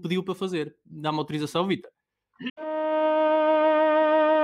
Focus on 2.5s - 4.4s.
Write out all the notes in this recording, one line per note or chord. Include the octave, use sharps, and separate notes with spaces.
D#4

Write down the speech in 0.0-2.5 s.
pediu para fazer. Dá-me autorização, Vita?